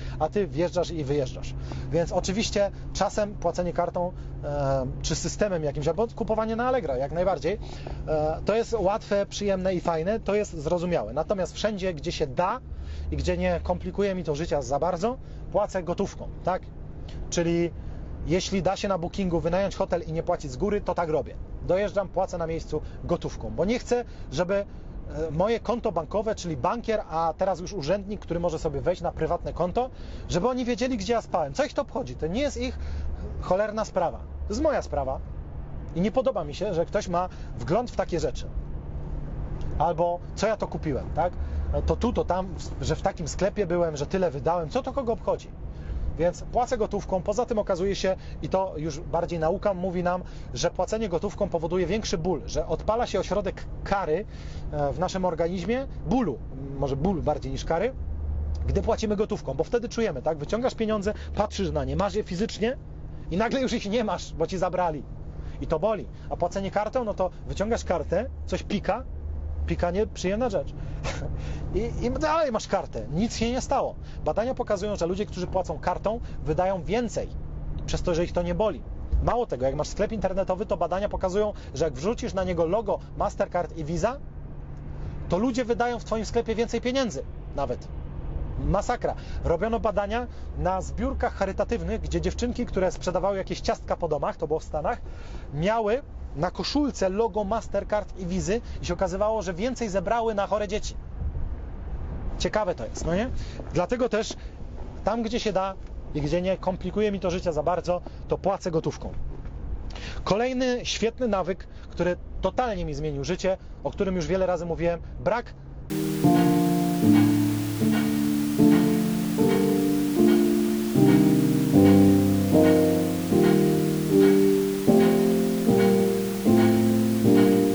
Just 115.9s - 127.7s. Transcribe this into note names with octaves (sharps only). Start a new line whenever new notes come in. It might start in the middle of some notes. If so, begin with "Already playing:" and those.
Already playing: D#3 G3 G4
D3 F3 A#3
A2 A3 D4
D3 A3 D4
D3 F3 A3 D4 A4
D3 G3 A#3 D4 A4
A3 D4 F4
C3 D#3 G3 D4
G2 D3 G3 C4
F3 C4 D#4 A#4 D#5
D#3 G3 A#3 F4
G3 D4 G4
F3 A3 C4 G4 D5
A#2 G3 A#3
A2 A3 C4 F4
A#2 G3 A#3 D4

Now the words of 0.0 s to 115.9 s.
a ty wjeżdżasz i wyjeżdżasz. Więc oczywiście czasem płacenie kartą e, czy systemem jakimś, albo kupowanie na Allegro, jak najbardziej, e, to jest łatwe, przyjemne i fajne, to jest zrozumiałe. Natomiast wszędzie, gdzie się da i gdzie nie komplikuje mi to życia za bardzo, płacę gotówką, tak? Czyli jeśli da się na bookingu wynająć hotel i nie płacić z góry, to tak robię. Dojeżdżam, płacę na miejscu gotówką, bo nie chcę, żeby e, moje konto bankowe, czyli bankier, a teraz już urzędnik, który może sobie wejść na prywatne konto, żeby oni wiedzieli, gdzie ja spałem. Co ich to obchodzi? To nie jest ich cholerna sprawa. To jest moja sprawa. I nie podoba mi się, że ktoś ma wgląd w takie rzeczy. Albo co ja to kupiłem, tak? To tu, to tam, że w takim sklepie byłem, że tyle wydałem. Co to kogo obchodzi? Więc płacę gotówką. Poza tym okazuje się, i to już bardziej nauka mówi nam, że płacenie gotówką powoduje większy ból, że odpala się ośrodek kary e, w naszym organizmie, bólu, może ból bardziej niż kary, gdy płacimy gotówką, bo wtedy czujemy, tak? Wyciągasz pieniądze, patrzysz na nie, masz je fizycznie i nagle już ich nie masz, bo ci zabrali. I to boli. A płacenie kartą, no to wyciągasz kartę, coś pika, pikanie przyjemna rzecz. I, I dalej masz kartę, nic się nie stało. Badania pokazują, że ludzie, którzy płacą kartą, wydają więcej, przez to, że ich to nie boli. Mało tego, jak masz sklep internetowy, to badania pokazują, że jak wrzucisz na niego logo Mastercard i Visa, to ludzie wydają w Twoim sklepie więcej pieniędzy nawet. Masakra. Robiono badania na zbiórkach charytatywnych, gdzie dziewczynki, które sprzedawały jakieś ciastka po domach, to było w Stanach, miały na koszulce logo Mastercard i Wizy i się okazywało, że więcej zebrały na chore dzieci. Ciekawe to jest, no nie? Dlatego też tam, gdzie się da i gdzie nie komplikuje mi to życie za bardzo, to płacę gotówką. Kolejny świetny nawyk, który totalnie mi zmienił życie, o którym już wiele razy mówiłem, brak